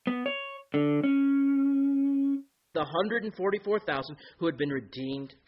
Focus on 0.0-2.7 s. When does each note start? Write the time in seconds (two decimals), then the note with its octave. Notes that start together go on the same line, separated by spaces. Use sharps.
0.07 B3
0.26 C#5
0.74 D3
1.04 C#4